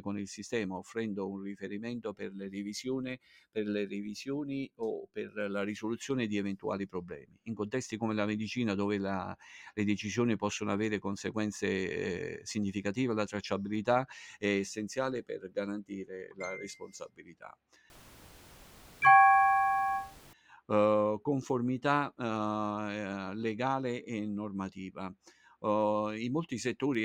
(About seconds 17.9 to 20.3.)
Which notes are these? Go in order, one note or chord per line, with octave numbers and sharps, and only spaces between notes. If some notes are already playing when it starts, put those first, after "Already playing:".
G5 C#6 G#6 D7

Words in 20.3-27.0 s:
Uh, conformità uh, legale e normativa. Uh, in molti settori